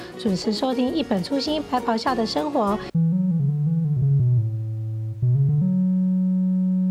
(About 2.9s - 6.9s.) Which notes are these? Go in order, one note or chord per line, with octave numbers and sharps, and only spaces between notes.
E3
F#3
E3
C#3
D3
E3
D3
B2
C#3
B2
A2
B2
C#3
D3
F#3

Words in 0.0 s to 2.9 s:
准时收听一本初心白袍下的生活。